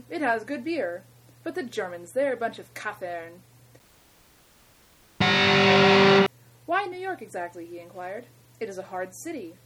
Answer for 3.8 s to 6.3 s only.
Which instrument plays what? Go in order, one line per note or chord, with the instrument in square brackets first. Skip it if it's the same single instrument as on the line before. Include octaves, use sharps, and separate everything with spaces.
[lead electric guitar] G3 F#5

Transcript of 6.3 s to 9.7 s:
Why New York exactly? he inquired. It is a hard city.